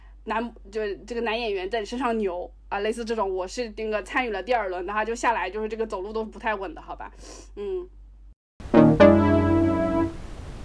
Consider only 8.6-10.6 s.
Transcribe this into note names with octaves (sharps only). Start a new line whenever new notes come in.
A#2 D#3 A#3 C#4 D4
F#2 G#3 D4 E4